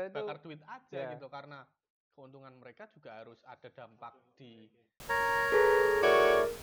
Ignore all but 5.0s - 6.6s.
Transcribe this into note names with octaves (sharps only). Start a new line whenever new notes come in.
A#4 C#5 A#5
G#4 A4 B4
A3 E4 F#4 A#4 C#5 D5